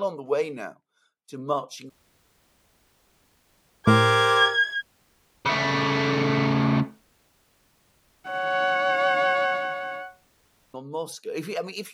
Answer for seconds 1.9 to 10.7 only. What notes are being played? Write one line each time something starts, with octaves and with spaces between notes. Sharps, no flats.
A2 G4 A#4 C5 D6 G#6
C#3 A3
C#5 F#5